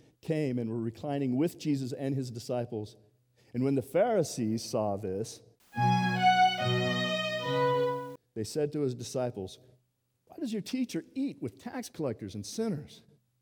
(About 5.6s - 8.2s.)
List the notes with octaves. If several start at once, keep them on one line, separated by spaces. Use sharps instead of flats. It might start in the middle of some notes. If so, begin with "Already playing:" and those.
B2 F#3 G#5
F#5
B2 F#3 D#5
C#3 B4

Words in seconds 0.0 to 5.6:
came and were reclining with Jesus and his disciples. And when the Pharisees saw this,